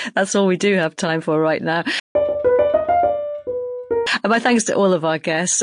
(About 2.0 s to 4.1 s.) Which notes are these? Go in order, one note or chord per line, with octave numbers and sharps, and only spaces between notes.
D5
D5
B4
D5
D#5
F5
D5
B4
A#4